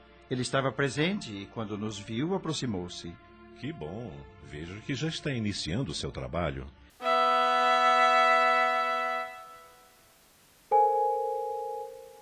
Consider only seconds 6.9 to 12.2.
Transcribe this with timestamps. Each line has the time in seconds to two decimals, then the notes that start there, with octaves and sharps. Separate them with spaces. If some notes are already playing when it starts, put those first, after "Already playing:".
7.02 B3 E5
10.71 A4 A#4 C5 G#5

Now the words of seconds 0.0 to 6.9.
Ele estava presente e, quando nos viu, aproximou-se. Que bom. Vejo que já está iniciando o seu trabalho.